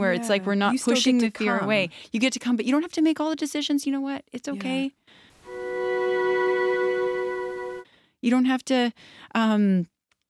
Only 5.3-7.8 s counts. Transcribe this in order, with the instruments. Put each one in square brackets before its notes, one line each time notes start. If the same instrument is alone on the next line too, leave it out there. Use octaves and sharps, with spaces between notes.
[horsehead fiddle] F#4 B4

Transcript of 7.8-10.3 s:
You don't have to um